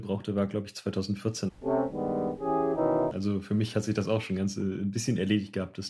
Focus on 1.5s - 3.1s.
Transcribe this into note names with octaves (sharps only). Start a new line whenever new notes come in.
C3 A3 C#4
G2 D#3 G3 G#3 B3
E3 C#4 G4 G#4
B2 D#3 E3 C#4 D#4 E4